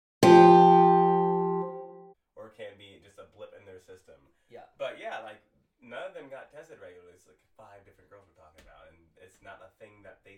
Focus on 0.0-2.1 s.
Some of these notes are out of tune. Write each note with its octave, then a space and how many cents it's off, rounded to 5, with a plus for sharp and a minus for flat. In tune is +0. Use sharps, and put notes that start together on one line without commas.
F3 +0 G4 +0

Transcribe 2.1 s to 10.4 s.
or can be just a blip in their system. Yeah. But yeah, like none of them got tested regularly. It's like five different girls we're talking about, and it's not a thing that they